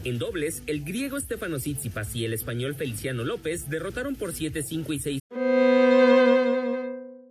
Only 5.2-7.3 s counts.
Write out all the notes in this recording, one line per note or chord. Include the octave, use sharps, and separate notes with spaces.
B3 C5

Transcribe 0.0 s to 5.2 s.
En dobles, el griego Stefano Tsitsipas y el español Feliciano López derrotaron por 7-5 y